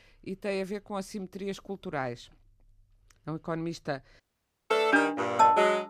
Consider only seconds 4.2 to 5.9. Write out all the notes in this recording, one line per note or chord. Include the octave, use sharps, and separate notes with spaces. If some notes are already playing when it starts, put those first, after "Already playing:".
A3 D4 A4 B4
D#3 G3 D4
G2 A#2
D#5 A5 E6
F#3 G#3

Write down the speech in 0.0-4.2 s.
e tem a ver com assimetrias culturais. É um economista